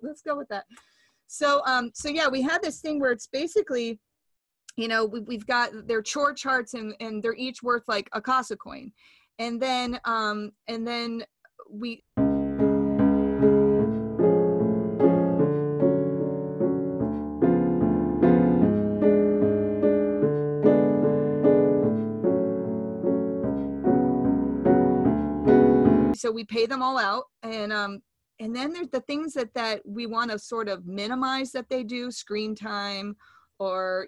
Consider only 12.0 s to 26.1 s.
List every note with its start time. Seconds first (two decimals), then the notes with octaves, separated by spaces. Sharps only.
12.17 C#2
12.58 C#3 G#3
12.99 C#2
13.39 C#3 G#3
13.78 A2
14.19 F3 G#3 C#4 G#4
14.60 A2
14.99 F3 G#3 C#4 G#4
15.39 D3
15.80 F#3 C#4
16.20 D3
16.60 F#3 C#4
17.00 D2
17.41 C#3 F3 B3 F4
17.81 D2
18.20 C#3 F3 B3 F4
18.61 G#2
19.02 G#3 D4
19.42 G#2
19.82 G#3 D4
20.22 D3
20.63 G#3 B3 D4 G#4
21.03 D3
21.43 G#3 B3 D4 G#4
21.83 A2
22.24 F#3 A3 C#4
22.64 A2
23.03 F#3 A3 C#4
23.43 C#2
23.84 C#3 F#3 B3 F#4
24.24 C#2
24.65 C#3 F#3 B3 F#4
25.05 D2
25.45 C#3 G#3 B3 F#4
25.85 D2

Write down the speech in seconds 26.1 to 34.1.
so we pay them all out and um and then there's the things that that we want to sort of minimize that they do screen time or